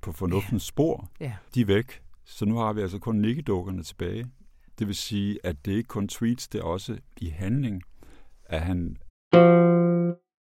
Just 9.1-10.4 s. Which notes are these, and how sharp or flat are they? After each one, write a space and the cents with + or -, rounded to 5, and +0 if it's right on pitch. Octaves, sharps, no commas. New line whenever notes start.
F3 -20 F#4 +0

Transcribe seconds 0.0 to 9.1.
på fornuftens yeah. spor. Yeah. De er væk. Så nu har vi altså kun nikkedukkerne tilbage. Det vil sige, at det ikke kun tweets, det er også i handling, at han,